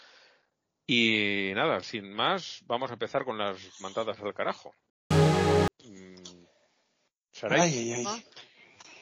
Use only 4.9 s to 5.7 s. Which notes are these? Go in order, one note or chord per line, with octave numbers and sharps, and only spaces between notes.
F#2 D#3 F#3 G#4